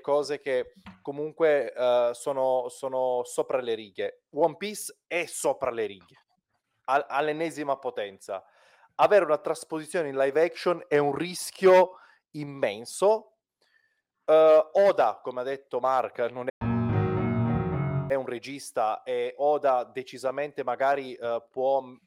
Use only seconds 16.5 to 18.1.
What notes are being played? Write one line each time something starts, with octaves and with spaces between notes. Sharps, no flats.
F#2 A#2
G#2 D#3 F#3
G#2
F#2 A#2
A#2
D#3 F#3
F2
F#2 C#3
C#3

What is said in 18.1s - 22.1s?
è un regista e Oda decisamente magari eh, può